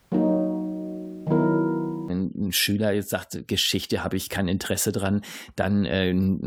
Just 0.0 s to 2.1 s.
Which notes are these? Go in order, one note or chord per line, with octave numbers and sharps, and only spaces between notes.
F#3 A#3 D#4 F#4
D#3 F#3 B3 E4 A#4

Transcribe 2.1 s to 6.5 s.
Ein, ein Schüler jetzt sagt Geschichte habe ich kein Interesse dran, dann äh,